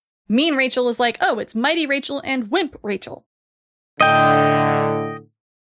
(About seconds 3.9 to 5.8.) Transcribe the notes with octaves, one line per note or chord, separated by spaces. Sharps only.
A2 D3 D#5 G5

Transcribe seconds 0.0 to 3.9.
Mean Rachel is like, oh, it's Mighty Rachel and Wimp Rachel,